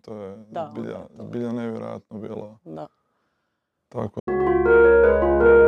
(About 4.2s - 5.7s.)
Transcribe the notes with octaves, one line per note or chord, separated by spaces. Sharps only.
C#2 F#4
F#4
F4
C#2 A#4
C#5
G#3 B4
F4
B2 A#4